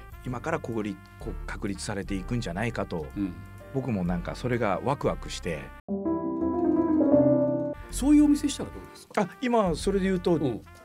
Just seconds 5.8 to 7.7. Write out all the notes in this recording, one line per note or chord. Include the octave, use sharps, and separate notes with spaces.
G3
E3 E4
C4
C4 E4
E3 F4
D#4
C4 E4
D#4
C4
C#4
C3 D4
E3
E3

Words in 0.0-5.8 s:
今からこり確立されていくんじゃないかと、僕もなんかそれがワクワクして。